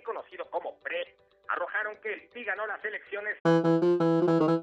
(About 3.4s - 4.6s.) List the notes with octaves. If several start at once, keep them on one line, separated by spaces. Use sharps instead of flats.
E3
E3
F3
E3
F3
E3
D#3
E3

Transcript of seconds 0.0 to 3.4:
conocido como PREP, arrojaron que el PRI ganó las elecciones